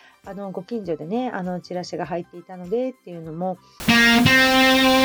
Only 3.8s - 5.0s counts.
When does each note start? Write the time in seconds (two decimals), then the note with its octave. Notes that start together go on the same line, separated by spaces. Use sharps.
3.89 A#3
4.26 C4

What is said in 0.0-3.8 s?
あのご近所でねあのチラシが入っていたのでっていうのも